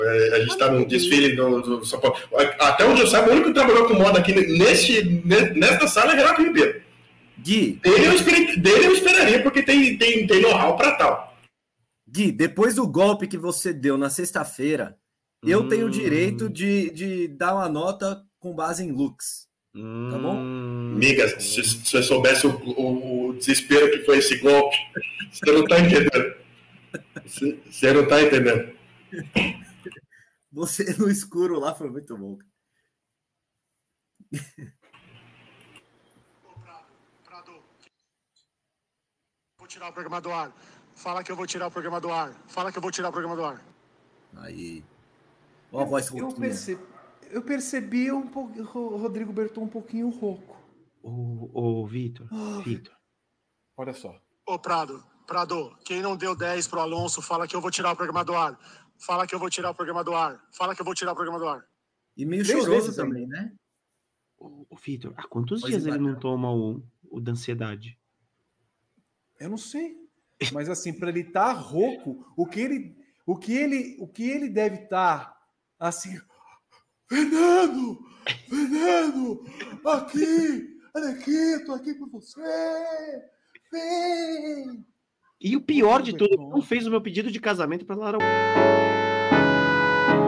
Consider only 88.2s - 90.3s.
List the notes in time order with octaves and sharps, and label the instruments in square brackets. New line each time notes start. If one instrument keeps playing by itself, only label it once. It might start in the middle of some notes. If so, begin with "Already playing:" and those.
Already playing: [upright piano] G#2 F#3 C#4 [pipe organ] A4
[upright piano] G#2 F#3 C#4 E4
[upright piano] F#2 C#3 E3 G#3 D#4 [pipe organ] B4
[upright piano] C#3 E3 G#3 D#4